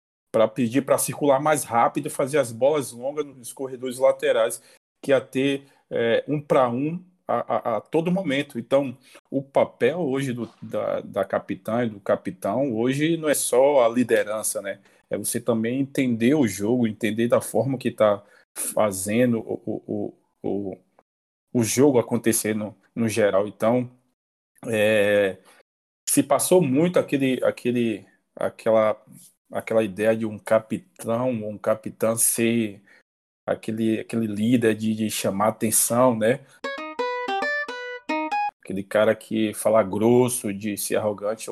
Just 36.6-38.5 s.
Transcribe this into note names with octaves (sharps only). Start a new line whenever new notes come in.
C#5
D#4
B4
G4
D5
B4
D#4
G#5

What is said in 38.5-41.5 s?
Aquele cara que fala grosso, de ser arrogante.